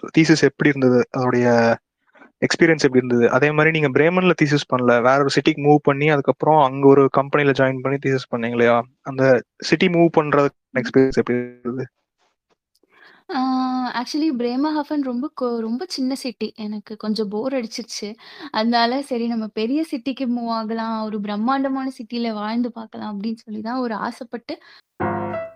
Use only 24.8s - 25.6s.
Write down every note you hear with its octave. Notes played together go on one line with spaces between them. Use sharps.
G#1 G#2 F3
E5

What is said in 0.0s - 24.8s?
தீசிஸ் எப்படி இருந்தது? அதோடைய எக்ஸ்பீரியன்ஸ் எப்படி இருந்தது? அதே மாதிரி நீங்க பிரேமன்ல தீசஸ் பண்ணல. வேற ஒரு சிட்டிக்கு மூவ் பண்ணி அதுக்கப்புறம் அங்க ஒரு கம்பெனில ஜாயின் பண்ணி தீசஸ் பண்ணீங்க இல்லையா? அந்த சிட்டி மூவ் பண்றது எக்ஸ்பீரியன்ஸ் எப்படி இருந்தது? ஆக்சுவலி பிரேமஹாஃபன் ரொம்ப கொ ரொம்ப சின்ன சிட்டி. எனக்கு கொஞ்சம் போர் அடிச்சிருச்சு. அதனால சரி நம்ம பெரிய சிட்டிக்கு மூவ் ஆகலாம். ஒரு பிரம்மாண்டமான சிட்டில வாழ்ந்து பார்க்கலாம் அப்படின்னு சொல்லி தான் ஒரு ஆசைப்பட்டு,